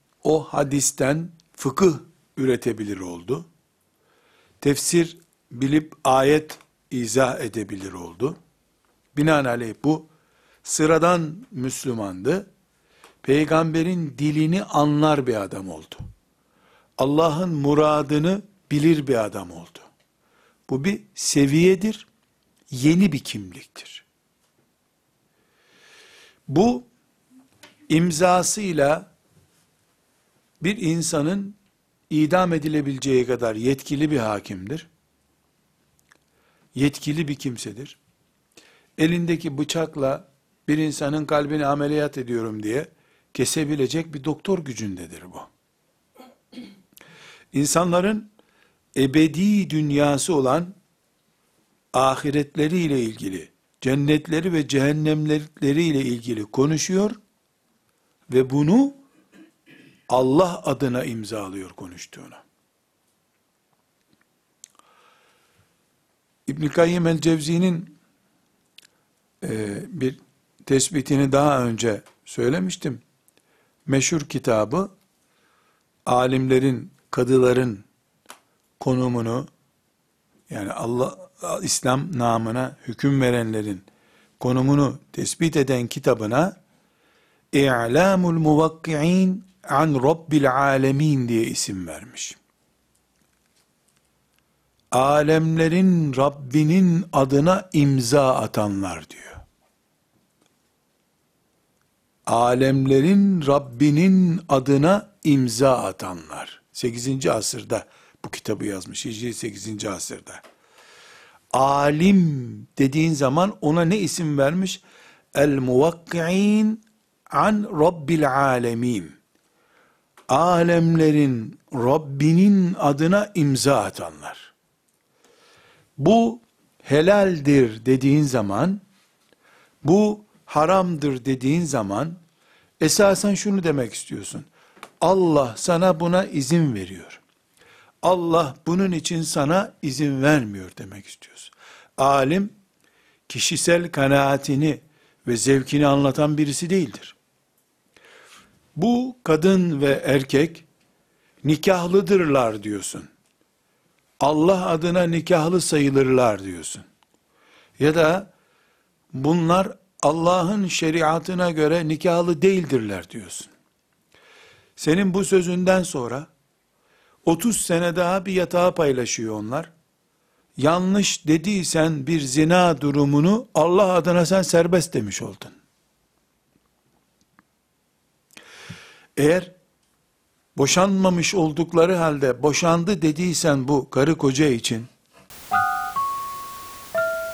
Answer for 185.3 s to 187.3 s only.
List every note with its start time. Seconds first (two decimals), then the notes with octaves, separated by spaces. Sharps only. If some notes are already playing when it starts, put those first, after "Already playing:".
185.51 F#5 G5 D#6 F6 F#6
185.96 C#6
186.95 E5 F6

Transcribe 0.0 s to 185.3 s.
o hadisten fıkıh üretebilir oldu. Tefsir bilip ayet izah edebilir oldu. Binaenaleyh bu sıradan Müslümandı. Peygamberin dilini anlar bir adam oldu. Allah'ın muradını bilir bir adam oldu. Bu bir seviyedir, yeni bir kimliktir. Bu imzasıyla bir insanın idam edilebileceği kadar yetkili bir hakimdir. Yetkili bir kimsedir. Elindeki bıçakla bir insanın kalbini ameliyat ediyorum diye kesebilecek bir doktor gücündedir bu. İnsanların ebedi dünyası olan ahiretleriyle ilgili, cennetleri ve cehennemleri ile ilgili konuşuyor ve bunu Allah adına imzalıyor konuştuğunu. İbn Kayyim el Cevzi'nin e, bir tespitini daha önce söylemiştim. Meşhur kitabı alimlerin, kadıların konumunu yani Allah İslam namına hüküm verenlerin konumunu tespit eden kitabına İ'lamul muvakki'in an Rabbil alemin diye isim vermiş. alemlerin Rabbinin adına imza atanlar diyor. Alemlerin Rabbinin adına imza atanlar. 8. asırda bu kitabı yazmış. Hicri 8. asırda. Alim dediğin zaman ona ne isim vermiş? El muvakki'in an Rabbil alemin. Alemlerin Rabbinin adına imza atanlar. Bu helaldir dediğin zaman, bu haramdır dediğin zaman, esasen şunu demek istiyorsun. Allah sana buna izin veriyor. Allah bunun için sana izin vermiyor demek istiyorsun. Alim, kişisel kanaatini ve zevkini anlatan birisi değildir. Bu kadın ve erkek nikahlıdırlar diyorsun. Allah adına nikahlı sayılırlar diyorsun. Ya da bunlar Allah'ın şeriatına göre nikahlı değildirler diyorsun. Senin bu sözünden sonra 30 sene daha bir yatağı paylaşıyor onlar. Yanlış dediysen bir zina durumunu Allah adına sen serbest demiş oldun. Eğer boşanmamış oldukları halde boşandı dediysen bu karı koca için